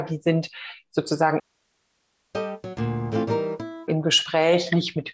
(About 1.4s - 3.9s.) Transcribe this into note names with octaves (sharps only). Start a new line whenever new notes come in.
G3 G4 A4 D#5
F#3
D2 A#2
E3 A3 C4 D4 F4
E3 G3 D#4 A4 A#4
E4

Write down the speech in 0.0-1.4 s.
die sind sozusagen